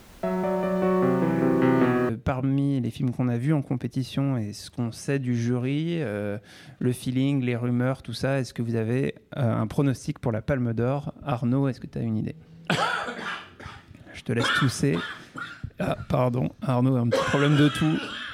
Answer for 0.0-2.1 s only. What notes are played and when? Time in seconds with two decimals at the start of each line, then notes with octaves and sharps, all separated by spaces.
0.23 F#3 E5
0.43 F#3 D5
0.63 F#3 D5
0.82 F#3 F#4
1.02 C3
1.22 E3
1.42 C3
1.62 C3
1.81 B2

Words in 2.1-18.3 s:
Parmi les films qu'on a vus en compétition et ce qu'on sait du jury, le feeling, les rumeurs, tout ça, est-ce que vous avez un pronostic pour la Palme d'Or? Arnaud, est-ce que tu as une idée? Je te laisse tousser. Ah, pardon, Arnaud a un petit problème de tout.